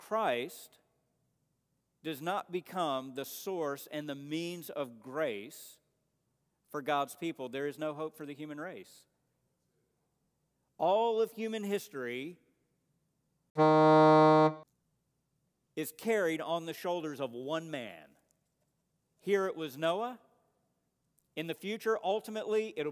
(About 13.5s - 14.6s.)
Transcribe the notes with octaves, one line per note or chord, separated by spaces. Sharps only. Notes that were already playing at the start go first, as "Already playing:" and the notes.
D#3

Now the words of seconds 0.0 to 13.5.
Christ does not become the source and the means of grace for God's people, there is no hope for the human race. All of human history